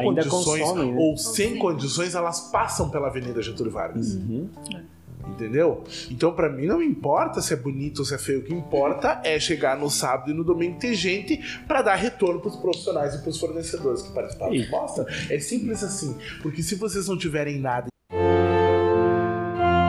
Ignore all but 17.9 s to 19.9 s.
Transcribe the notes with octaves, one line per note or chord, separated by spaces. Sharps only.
F#2 F3 A4
A4
A2 F3
F2 F4